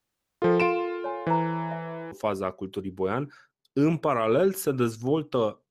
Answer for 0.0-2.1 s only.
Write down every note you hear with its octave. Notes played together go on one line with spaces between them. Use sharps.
F3 F4 A4 A#4 G5
F4 C6 D7 E7
C#5 G#5
E3 C5 A#5
E5